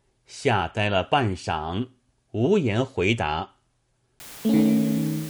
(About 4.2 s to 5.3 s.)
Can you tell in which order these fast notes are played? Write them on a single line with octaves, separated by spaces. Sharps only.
A3 C#4 D#3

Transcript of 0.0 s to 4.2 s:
吓呆了半晌，无言回答。